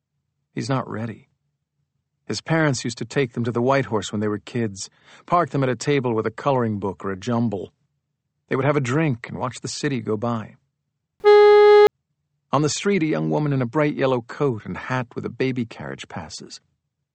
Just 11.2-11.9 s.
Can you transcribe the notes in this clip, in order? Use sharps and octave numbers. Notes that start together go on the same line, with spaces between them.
G#4